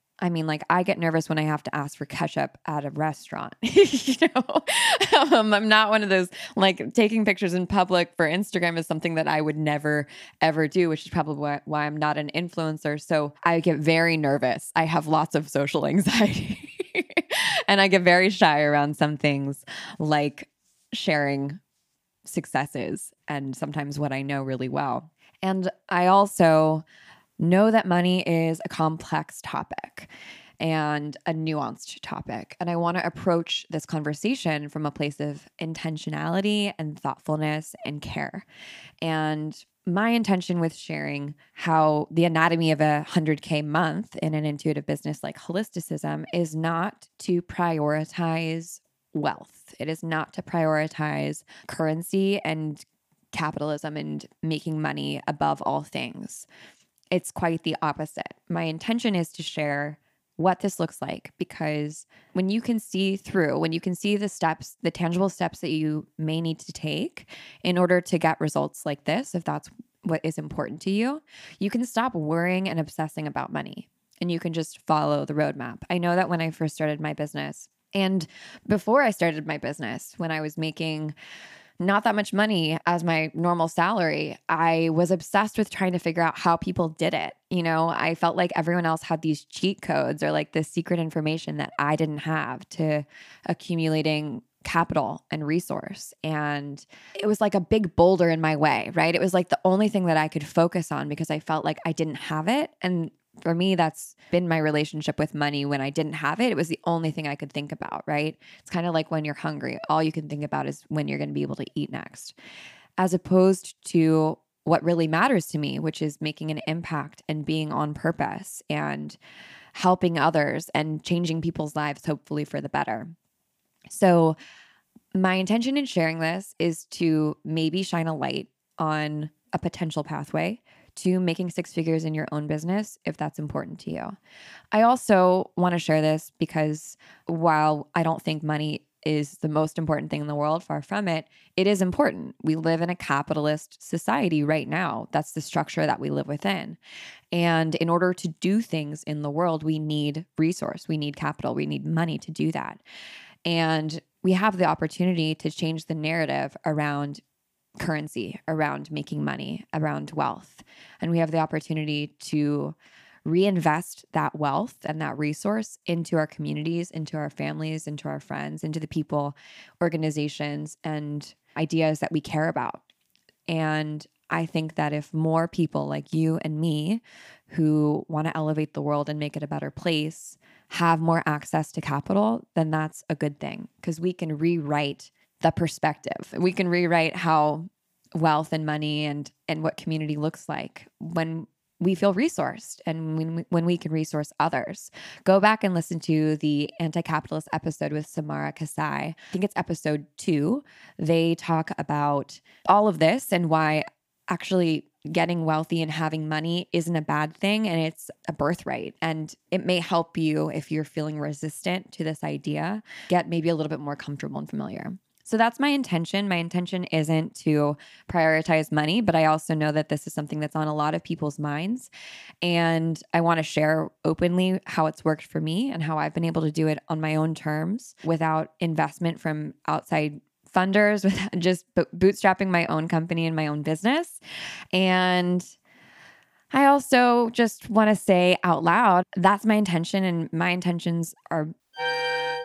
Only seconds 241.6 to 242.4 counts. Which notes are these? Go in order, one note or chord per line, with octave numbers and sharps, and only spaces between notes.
B4 G5 A#5 G6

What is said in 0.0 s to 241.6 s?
I mean, like I get nervous when I have to ask for ketchup at a restaurant. you know, um, I'm not one of those like taking pictures in public for Instagram is something that I would never ever do, which is probably why, why I'm not an influencer. So I get very nervous. I have lots of social anxiety. and I get very shy around some things like sharing successes and sometimes what I know really well. And I also know that money is a complex topic and a nuanced topic. And I want to approach this conversation from a place of intentionality and thoughtfulness and care. And my intention with sharing how the anatomy of a 100K month in an intuitive business like holisticism is not to prioritize wealth. It is not to prioritize currency and capitalism and making money above all things. It's quite the opposite. My intention is to share what this looks like because when you can see through, when you can see the steps, the tangible steps that you may need to take in order to get results like this, if that's what is important to you, you can stop worrying and obsessing about money and you can just follow the roadmap. I know that when I first started my business, and before I started my business, when I was making not that much money as my normal salary, I was obsessed with trying to figure out how people did it. You know, I felt like everyone else had these cheat codes or like this secret information that I didn't have to accumulating capital and resource. And it was like a big boulder in my way, right? It was like the only thing that I could focus on because I felt like I didn't have it. And for me, that's been my relationship with money when I didn't have it. It was the only thing I could think about, right? It's kind of like when you're hungry, all you can think about is when you're going to be able to eat next, as opposed to what really matters to me, which is making an impact and being on purpose and helping others and changing people's lives, hopefully for the better. So, my intention in sharing this is to maybe shine a light on a potential pathway to making six figures in your own business if that's important to you. I also want to share this because while I don't think money is the most important thing in the world, far from it, it is important. We live in a capitalist society right now. That's the structure that we live within. And in order to do things in the world, we need resource, we need capital, we need money to do that. And we have the opportunity to change the narrative around currency around making money, around wealth. And we have the opportunity to reinvest that wealth and that resource into our communities, into our families, into our friends, into the people, organizations, and ideas that we care about. And I think that if more people like you and me who want to elevate the world and make it a better place have more access to capital, then that's a good thing because we can rewrite the perspective. We can rewrite how wealth and money and and what community looks like when we feel resourced and when we, when we can resource others. Go back and listen to the anti-capitalist episode with Samara Kasai. I think it's episode 2. They talk about all of this and why actually getting wealthy and having money isn't a bad thing and it's a birthright and it may help you if you're feeling resistant to this idea get maybe a little bit more comfortable and familiar so that's my intention. My intention isn't to prioritize money, but I also know that this is something that's on a lot of people's minds. And I want to share openly how it's worked for me and how I've been able to do it on my own terms without investment from outside funders, with just bootstrapping my own company and my own business. And I also just want to say out loud that's my intention, and my intentions are